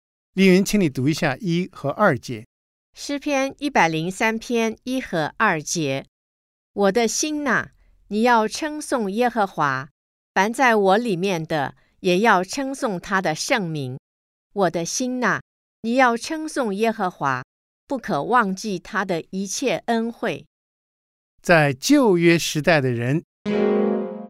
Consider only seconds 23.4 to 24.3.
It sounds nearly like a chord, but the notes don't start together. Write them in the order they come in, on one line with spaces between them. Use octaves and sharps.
G#3 B4 F#3 A#3 C4